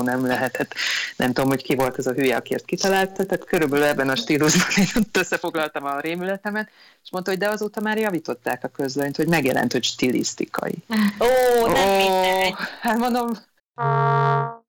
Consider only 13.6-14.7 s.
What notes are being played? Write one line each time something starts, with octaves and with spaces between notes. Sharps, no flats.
C#3 A#3